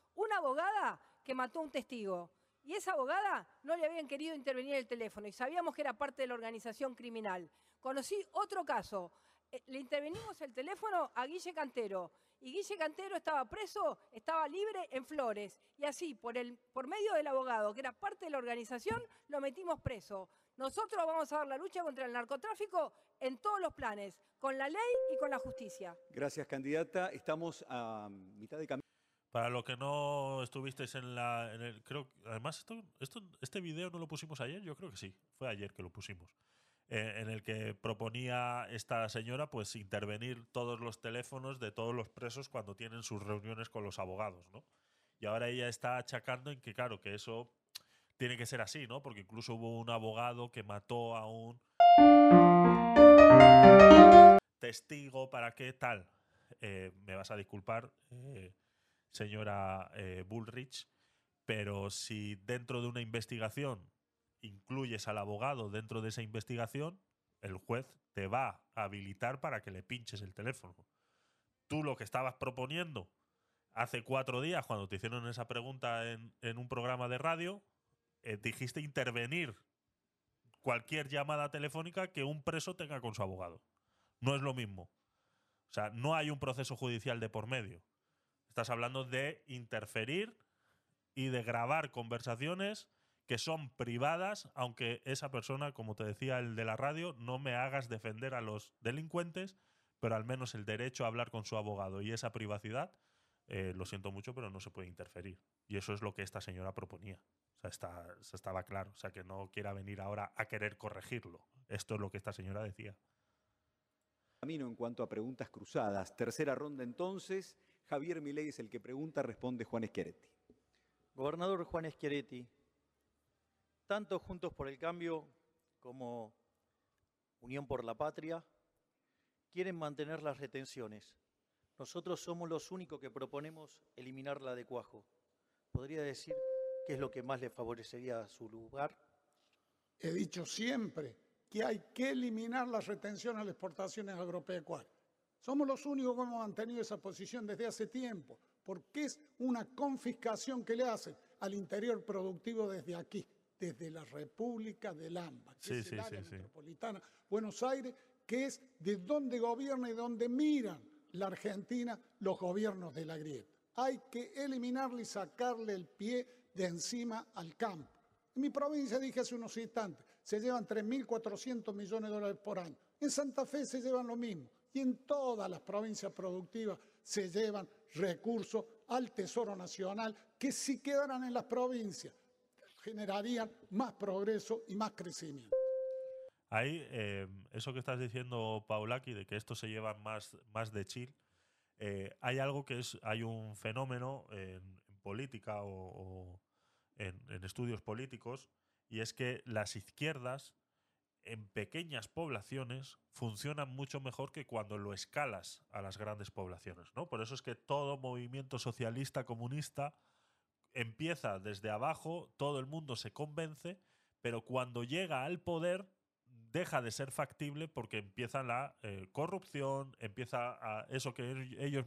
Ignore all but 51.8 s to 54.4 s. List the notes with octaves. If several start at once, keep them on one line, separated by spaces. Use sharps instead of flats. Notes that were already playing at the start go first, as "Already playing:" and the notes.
Already playing: F5
D4
F3
A#3
D4 D5
D#5
C3
F5
G3 D5
D#5
D#4
G3 F4
F4